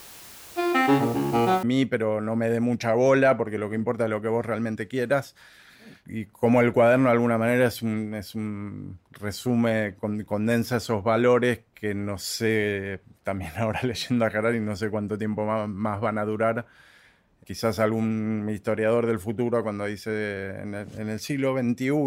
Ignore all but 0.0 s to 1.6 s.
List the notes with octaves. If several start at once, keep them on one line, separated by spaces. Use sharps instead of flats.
F4
C4
C#3
A#2
C#2
A#2
F#3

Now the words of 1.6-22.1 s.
mí, pero no me dé mucha bola porque lo que importa es lo que vos realmente quieras y como el cuaderno de alguna manera es un, es un resume, con- condensa esos valores que no sé, también ahora leyendo a Harari, no sé cuánto tiempo más, más van a durar. Quizás algún historiador del futuro cuando dice en el, en el siglo XXI,